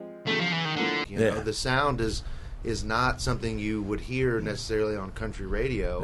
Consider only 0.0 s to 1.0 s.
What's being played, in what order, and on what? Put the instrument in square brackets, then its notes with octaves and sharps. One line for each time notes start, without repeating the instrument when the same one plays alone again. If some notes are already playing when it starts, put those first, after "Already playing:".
Already playing: [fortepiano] F3 G#3 C4
[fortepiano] E2 C#3 F#3 [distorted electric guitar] A3
[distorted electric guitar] F3
E3
D#3
[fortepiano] A2 F3 A#3 [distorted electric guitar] D3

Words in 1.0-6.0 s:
You know, Yeah. the sound is is not something you would hear necessarily on country radio.